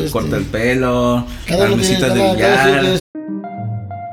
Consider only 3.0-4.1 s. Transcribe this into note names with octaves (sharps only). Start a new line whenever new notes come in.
D#4
G3
F5
A2
G2
F5